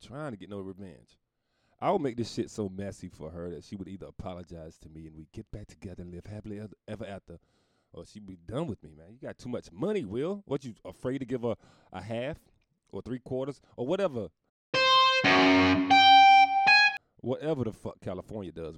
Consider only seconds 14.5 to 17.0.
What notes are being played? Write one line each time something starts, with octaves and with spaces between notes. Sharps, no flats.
C5
F#2
G5
G#5